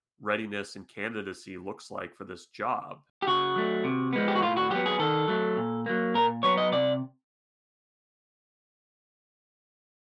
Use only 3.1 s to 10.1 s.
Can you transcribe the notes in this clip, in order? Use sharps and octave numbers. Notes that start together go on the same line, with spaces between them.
G4
C#3 F#4
F#3 A3
C3
F3 G#3 B3
G4
F#4
A2 F4
F#4
F#3 B3 G4
G#4
D#3 A4
F#3 A3
A#2
F#3 A#3
A#2 A#4
F#3 B3 C#5
D#5
C3 D5